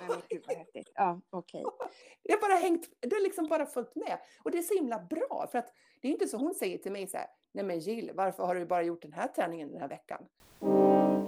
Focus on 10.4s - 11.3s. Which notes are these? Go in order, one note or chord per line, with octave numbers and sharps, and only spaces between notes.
D3 G3 C4 D#4 G4